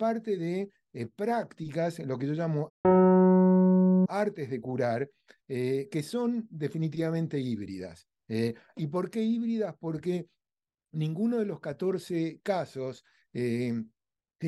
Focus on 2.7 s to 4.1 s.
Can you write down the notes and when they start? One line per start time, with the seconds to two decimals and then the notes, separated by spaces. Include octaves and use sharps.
2.85 F#3